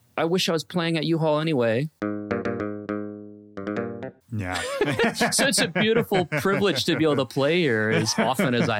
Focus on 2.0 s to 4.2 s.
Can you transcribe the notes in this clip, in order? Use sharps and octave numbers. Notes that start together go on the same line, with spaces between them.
G#2
G2 A#2
G2 A#2
G#2
G#2
G2
G#2
G2 A#2
C3